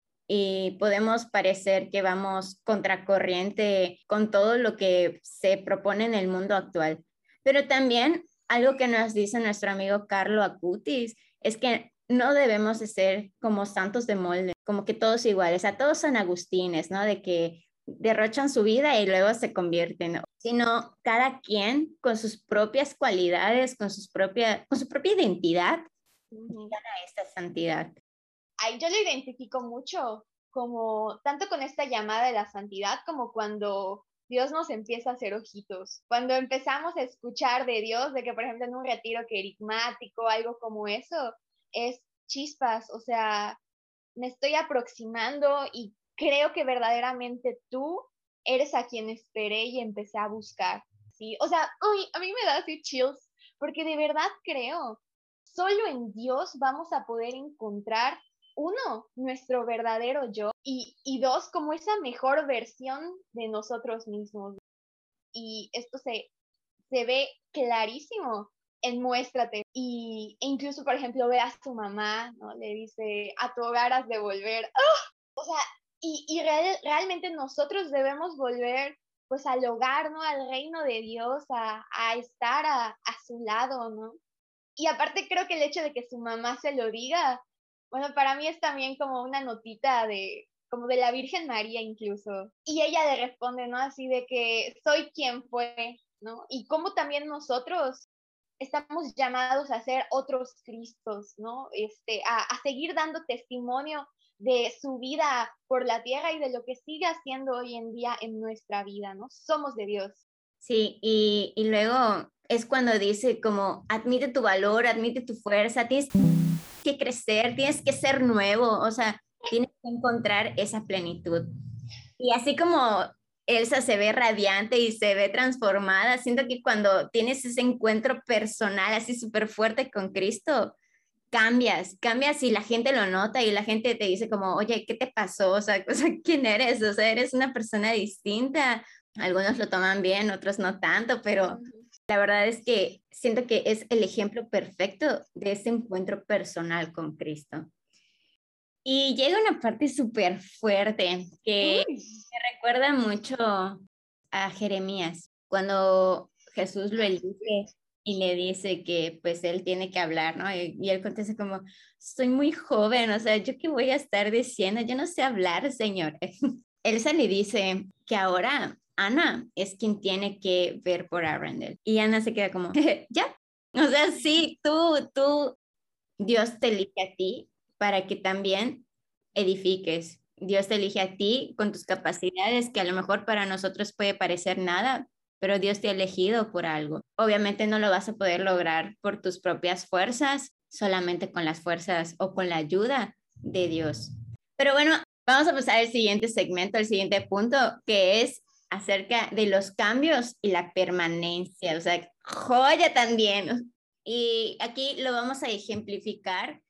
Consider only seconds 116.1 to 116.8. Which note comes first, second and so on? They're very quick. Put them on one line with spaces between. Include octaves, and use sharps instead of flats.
G3 C4 E3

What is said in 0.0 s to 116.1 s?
Y podemos parecer que vamos contracorriente con todo lo que se propone en el mundo actual. Pero también algo que nos dice nuestro amigo Carlo Acutis es que no debemos de ser como santos de molde, como que todos iguales, a todos San Agustines, ¿no? De que derrochan su vida y luego se convierten, sino cada quien con sus propias cualidades, con, sus propia, con su propia identidad, llegan a esta santidad. Ay, yo lo identifico mucho, como tanto con esta llamada de la santidad como cuando Dios nos empieza a hacer ojitos. Cuando empezamos a escuchar de Dios, de que por ejemplo en un retiro querigmático, algo como eso, es chispas, o sea, me estoy aproximando y creo que verdaderamente tú eres a quien esperé y empecé a buscar, ¿sí? O sea, a mí me da así chills, porque de verdad creo, solo en Dios vamos a poder encontrar, uno, nuestro verdadero yo, y, y dos, como esa mejor versión de nosotros mismos. Y esto se, se ve clarísimo en Muéstrate. Y e incluso, por ejemplo, ve a su mamá, ¿no? Le dice, a tu hogar has de volver. ¡Ah! O sea, y, realmente nosotros debemos volver pues al hogar, ¿no? Al reino de Dios, a, estar a, a, su lado, ¿no? Y aparte creo que el hecho de que su mamá se lo diga, bueno, para mí es también como una notita de, como de la Virgen María incluso. Y ella le responde, ¿no? Así de que soy quien fue, ¿no? Y como también nosotros estamos llamados a ser otros Cristos, ¿no? Este, a, a seguir dando testimonio de su vida por la tierra y de lo que sigue haciendo hoy en día en nuestra vida, ¿no? Somos de Dios. Sí, y, y luego es cuando dice como, admite tu valor, admite tu fuerza, tienes